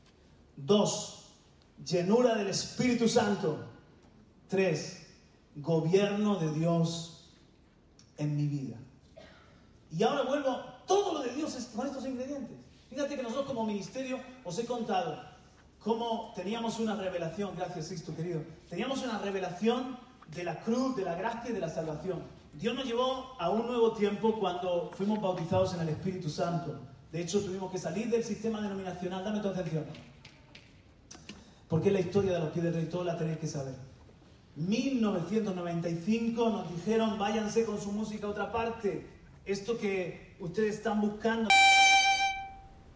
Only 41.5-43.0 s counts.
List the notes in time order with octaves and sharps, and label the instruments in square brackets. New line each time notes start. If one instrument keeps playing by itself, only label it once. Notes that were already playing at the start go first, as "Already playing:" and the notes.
Already playing: [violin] G5